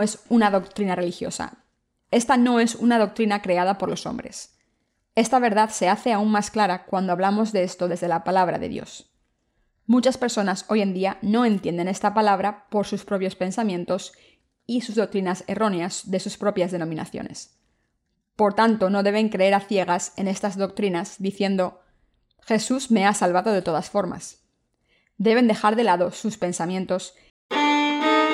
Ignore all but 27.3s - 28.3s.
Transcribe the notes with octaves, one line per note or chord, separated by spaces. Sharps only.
D4
D#4 A4